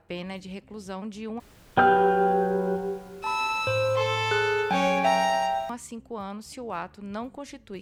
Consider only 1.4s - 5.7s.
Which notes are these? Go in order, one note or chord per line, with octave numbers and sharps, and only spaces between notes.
F#3 G4 B4 G5 F6 G6
A5 B5 E6
A2 C5
A4 C6
G#4 F#6
F#3 C#4 C#5 G5 G#5
E5 G5 A#5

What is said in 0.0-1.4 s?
pena é de reclusão de 1